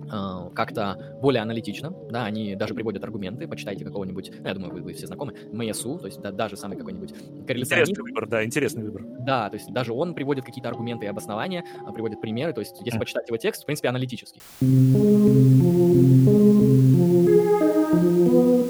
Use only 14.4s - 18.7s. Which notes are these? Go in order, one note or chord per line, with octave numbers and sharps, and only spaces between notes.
C3
G#3
C3
F3
C3
G#3
C3
F3
G#4
D#4
F3
B3